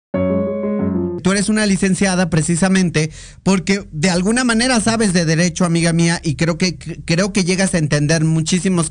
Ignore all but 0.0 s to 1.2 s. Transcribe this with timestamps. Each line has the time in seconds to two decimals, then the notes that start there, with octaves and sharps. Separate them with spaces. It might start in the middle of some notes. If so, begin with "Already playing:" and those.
0.14 F#2 C#5
0.30 G#3
0.47 G#3
0.63 G#3
0.79 F#2
0.95 F3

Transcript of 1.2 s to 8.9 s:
tú eres una licenciada precisamente, porque de alguna manera sabes de derecho, amiga mía, y creo que, creo que llegas a entender muchísimos